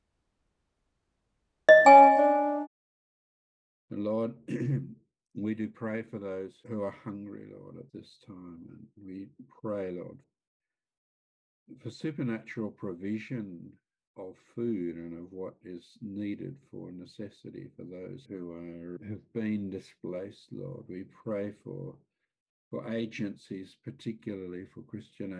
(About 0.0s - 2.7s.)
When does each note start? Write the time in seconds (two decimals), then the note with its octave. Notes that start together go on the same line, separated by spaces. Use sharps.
1.69 D#5
1.86 C#4 G#5
2.18 D4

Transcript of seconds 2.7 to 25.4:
Lord, We do pray for those who are hungry, Lord, at this time. And we pray, Lord, for supernatural provision of food and of what is needed for necessity for those who are have been displaced, Lord. We pray for for agencies, particularly for Christian